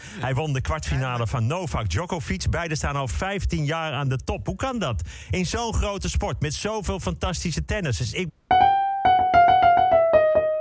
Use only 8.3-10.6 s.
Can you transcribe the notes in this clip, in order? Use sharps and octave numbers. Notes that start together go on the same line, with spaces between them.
F#5
G5
F#5
F#5
F5
F#5
F5
F#5
E5
D#5
D#5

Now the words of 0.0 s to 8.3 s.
Hij won de kwartfinale van Novak Djokovic. Beiden staan al 15 jaar aan de top. Hoe kan dat? In zo'n grote sport met zoveel fantastische tennissers. Ik